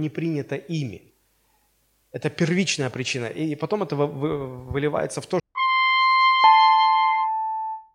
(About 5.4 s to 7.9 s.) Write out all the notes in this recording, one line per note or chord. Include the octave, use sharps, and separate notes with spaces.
C6
A5